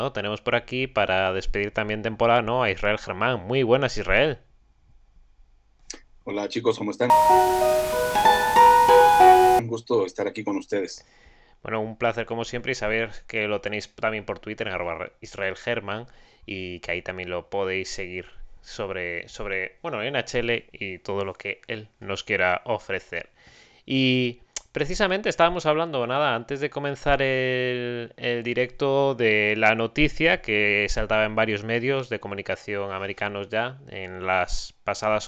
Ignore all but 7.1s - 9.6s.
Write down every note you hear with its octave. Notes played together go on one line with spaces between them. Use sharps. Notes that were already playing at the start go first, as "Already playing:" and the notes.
Already playing: D#5 A#5
F#4
D#5
B4
G#5
B4 A5
B4 A#5
B4 G#5
F#4